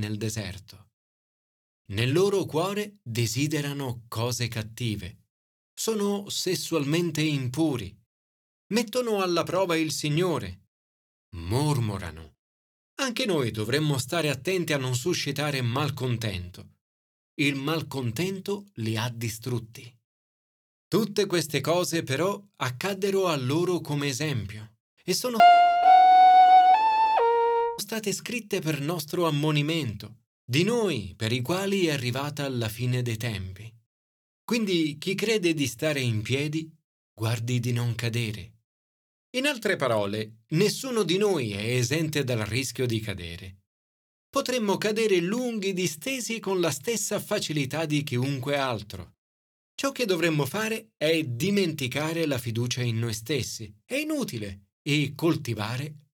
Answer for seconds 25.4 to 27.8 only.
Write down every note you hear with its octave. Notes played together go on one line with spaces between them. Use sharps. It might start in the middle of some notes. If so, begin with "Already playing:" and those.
Already playing: F5
F#5
A5
A#4